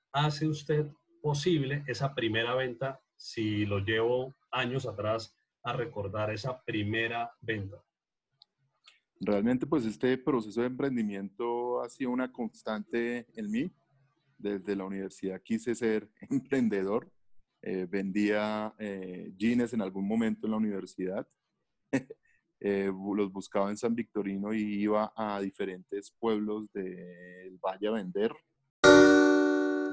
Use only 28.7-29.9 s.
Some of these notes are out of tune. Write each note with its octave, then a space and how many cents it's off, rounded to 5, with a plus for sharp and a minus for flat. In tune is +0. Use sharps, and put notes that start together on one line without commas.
D4 +0 F#4 +15 A#4 +15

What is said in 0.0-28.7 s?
hace usted posible esa primera venta si lo llevo años atrás a recordar esa primera venta? Realmente, pues este proceso de emprendimiento ha sido una constante en mí. Desde la universidad quise ser emprendedor. Eh, vendía eh, jeans en algún momento en la universidad. Eh, los buscaba en San Victorino y iba a diferentes pueblos del valle a vender.